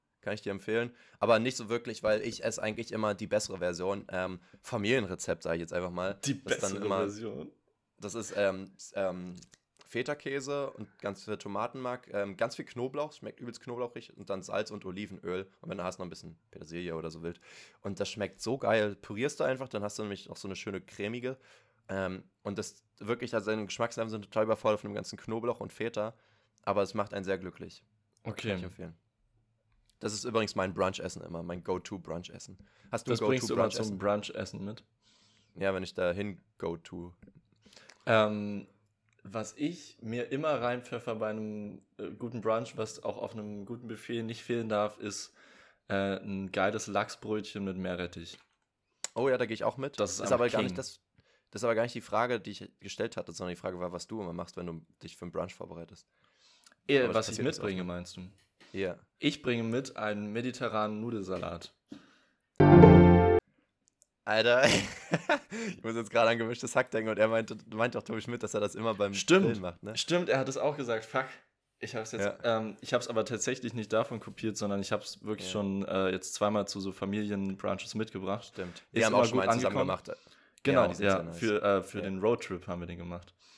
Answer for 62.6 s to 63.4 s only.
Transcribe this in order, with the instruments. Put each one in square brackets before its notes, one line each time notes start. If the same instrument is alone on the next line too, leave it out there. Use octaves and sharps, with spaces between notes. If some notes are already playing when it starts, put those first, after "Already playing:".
Already playing: [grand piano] G1 [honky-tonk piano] G4 A4
[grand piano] F2 [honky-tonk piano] F4
[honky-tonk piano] A4